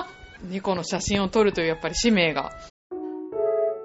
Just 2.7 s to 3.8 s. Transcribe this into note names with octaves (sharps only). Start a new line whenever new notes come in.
D#4 F#4
G#4 A4 C#5 E5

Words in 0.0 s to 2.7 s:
猫の写真を撮るというやっぱり使命が